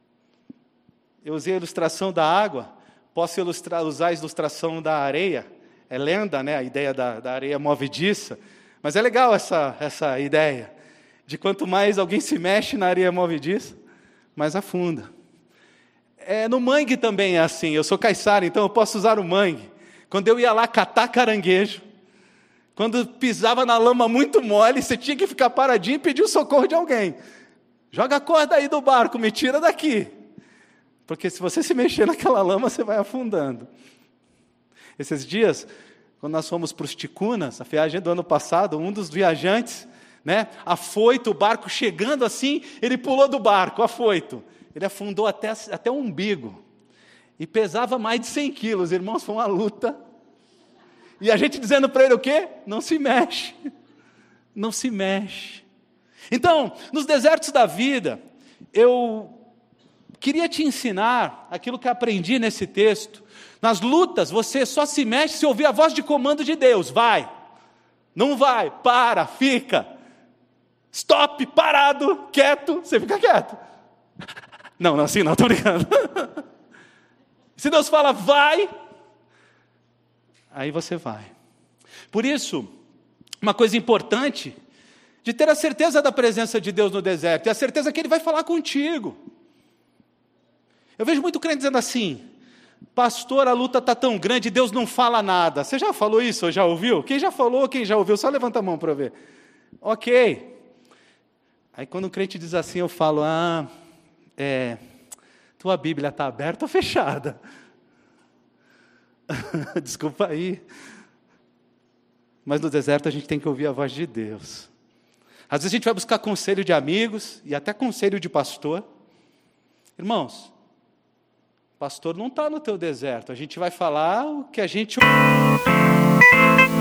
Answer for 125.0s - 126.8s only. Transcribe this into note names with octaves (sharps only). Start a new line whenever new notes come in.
D3 A3 C4 B4
D3 F3 A3 C4
B4
E3 A3 C4 C5
C5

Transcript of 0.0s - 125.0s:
Eu usei a ilustração da água, posso ilustrar, usar a ilustração da areia. É lenda, né? A ideia da, da areia movediça. Mas é legal essa, essa ideia de quanto mais alguém se mexe na areia movediça, mais afunda. É, no mangue também é assim. Eu sou caiçara, então eu posso usar o mangue. Quando eu ia lá catar caranguejo, quando pisava na lama muito mole, você tinha que ficar paradinho e pedir o socorro de alguém. Joga a corda aí do barco, me tira daqui. Porque se você se mexer naquela lama, você vai afundando. Esses dias, quando nós fomos para os Ticunas, a viagem do ano passado, um dos viajantes, né, afoito, o barco chegando assim, ele pulou do barco, afoito. Ele afundou até, até o umbigo. E pesava mais de 100 quilos, irmãos, foi uma luta. E a gente dizendo para ele o quê? Não se mexe. Não se mexe. Então, nos desertos da vida, eu queria te ensinar aquilo que aprendi nesse texto. Nas lutas, você só se mexe se ouvir a voz de comando de Deus. Vai, não vai, para, fica. Stop, parado, quieto, você fica quieto. Não, não, assim não, estou brincando. Se Deus fala, vai, aí você vai. Por isso, uma coisa importante de ter a certeza da presença de Deus no deserto a certeza que Ele vai falar contigo. Eu vejo muito crente dizendo assim: Pastor, a luta está tão grande, Deus não fala nada. Você já falou isso ou já ouviu? Quem já falou, quem já ouviu? Só levanta a mão para ver. Ok. Aí quando o crente diz assim, eu falo: Ah, é, tua Bíblia está aberta ou fechada? Desculpa aí. Mas no deserto a gente tem que ouvir a voz de Deus. Às vezes a gente vai buscar conselho de amigos e até conselho de pastor. Irmãos, Pastor, não está no teu deserto. A gente vai falar o que a gente